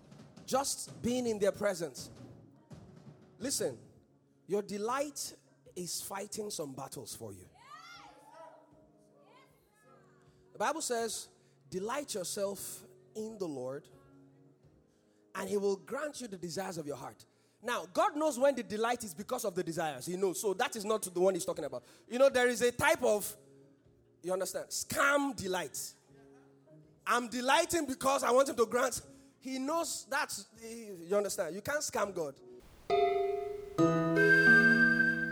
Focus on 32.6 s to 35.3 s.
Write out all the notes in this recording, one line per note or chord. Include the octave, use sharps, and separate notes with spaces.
G4 G#4 F5
E3 D#6
G#4 G6
A#3